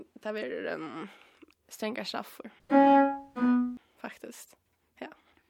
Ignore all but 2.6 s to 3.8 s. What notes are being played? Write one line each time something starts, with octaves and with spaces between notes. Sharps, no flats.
C#4
B3